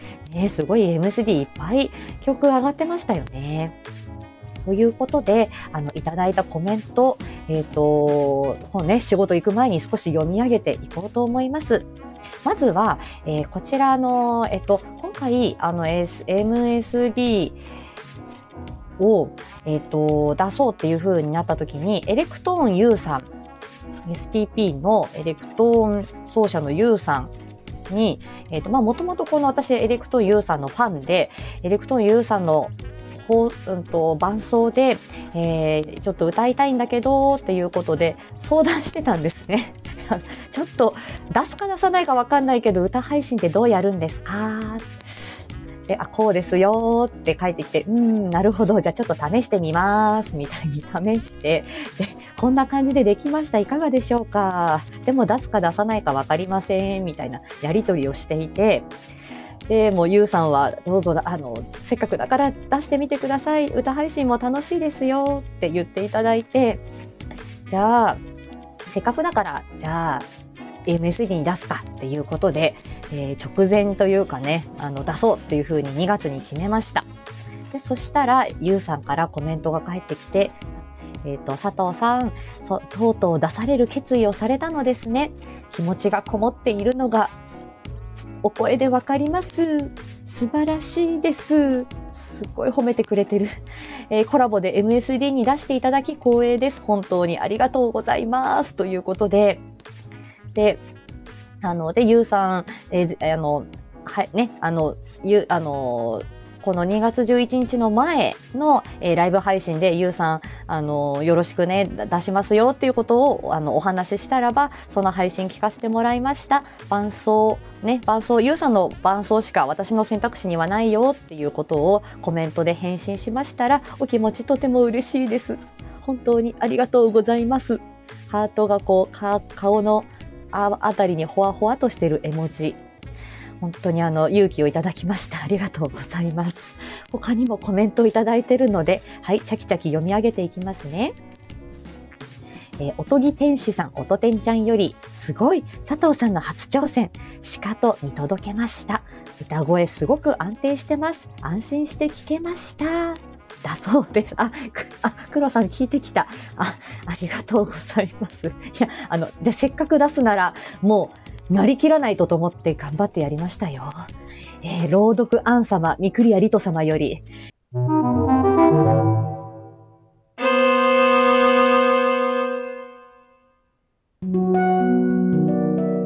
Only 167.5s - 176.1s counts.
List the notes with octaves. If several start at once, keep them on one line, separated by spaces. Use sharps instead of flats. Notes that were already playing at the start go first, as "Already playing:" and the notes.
B2
D#4
B3
F#2
C4
G4
E4
D#3
A2
B3 C5
F#3
F#4
F#5
B3
F#3
D#3
D5
E5